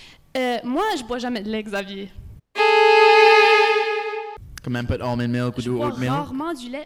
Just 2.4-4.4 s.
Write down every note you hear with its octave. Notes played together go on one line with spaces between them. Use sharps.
G#4 A4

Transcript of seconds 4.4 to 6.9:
Comme même pas de almond milk ou bois oat milk. rarement du lait.